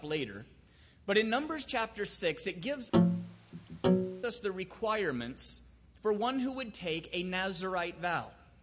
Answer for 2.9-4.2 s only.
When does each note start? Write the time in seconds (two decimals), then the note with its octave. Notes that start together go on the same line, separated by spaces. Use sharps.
2.94 A2 F3 A3
3.84 B2 F#3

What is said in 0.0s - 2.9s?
later. But in Numbers chapter 6, it gives